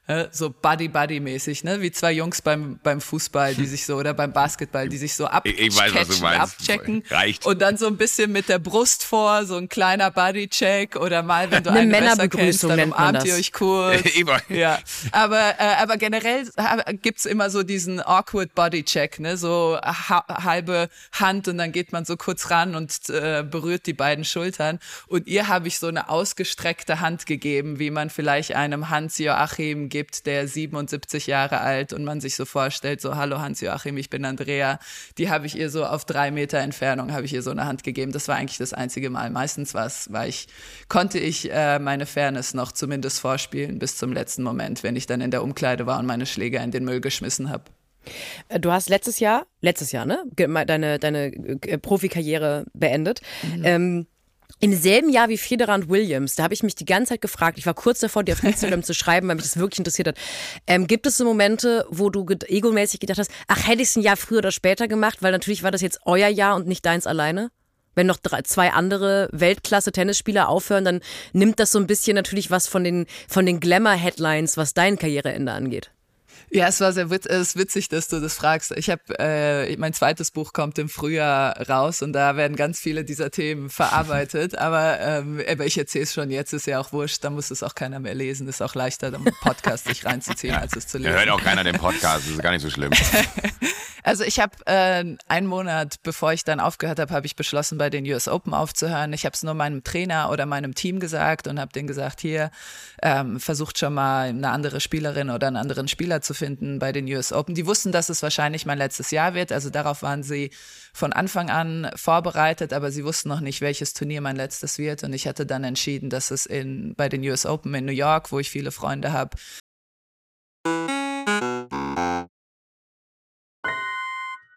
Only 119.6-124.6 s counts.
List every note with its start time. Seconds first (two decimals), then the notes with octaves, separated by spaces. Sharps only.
120.65 E3
120.88 C#4
121.27 G#3
121.41 B2
121.72 C#2
121.96 F2
123.64 C6 F#6 A#6